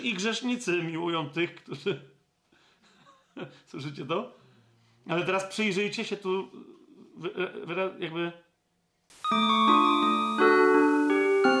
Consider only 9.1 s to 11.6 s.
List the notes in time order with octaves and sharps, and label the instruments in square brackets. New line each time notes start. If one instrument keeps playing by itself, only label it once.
[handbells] D#6
A3 D6
C#6
D4 F4 D#6
D6
A3 D#6
D4 F#4 A4 F#6
D4
G4
C4 F6